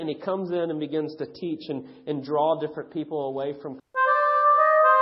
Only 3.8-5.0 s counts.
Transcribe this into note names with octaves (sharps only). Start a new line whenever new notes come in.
C5
D5
D#5
C5